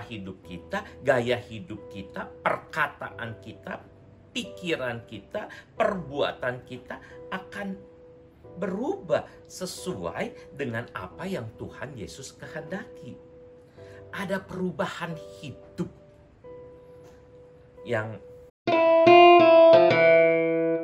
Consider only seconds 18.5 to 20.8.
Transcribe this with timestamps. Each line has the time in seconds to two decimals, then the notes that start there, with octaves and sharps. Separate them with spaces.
18.67 F4
18.72 E4
19.07 F4
19.39 E4
19.73 F3
19.90 E3